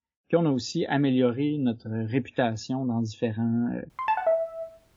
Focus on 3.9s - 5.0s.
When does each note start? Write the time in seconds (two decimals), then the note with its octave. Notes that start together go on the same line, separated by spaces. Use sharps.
3.99 C6
4.08 A5
4.17 F#5
4.27 E5